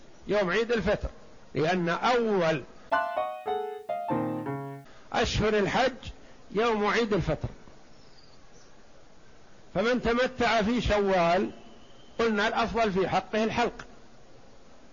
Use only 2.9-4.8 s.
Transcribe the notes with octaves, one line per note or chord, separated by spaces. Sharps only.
E5 F5 A5 C6 D6 F#6
D#5 F#5 C#6
G#4 A4 F#5
D#5 F5
A#2 D#3 C4 A5
C#3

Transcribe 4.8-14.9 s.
أشهر الحج يوم عيد الفطر. فمن تمتع في شوال قلنا الأفضل في حقه الحلق.